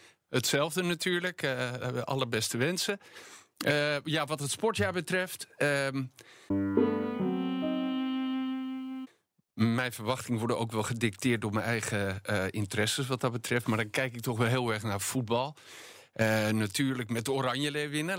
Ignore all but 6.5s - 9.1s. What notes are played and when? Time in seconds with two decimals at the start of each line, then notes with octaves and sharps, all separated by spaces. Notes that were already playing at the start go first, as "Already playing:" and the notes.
Already playing: G2
6.77 A3 B3
7.19 F#3 C4
7.62 D#4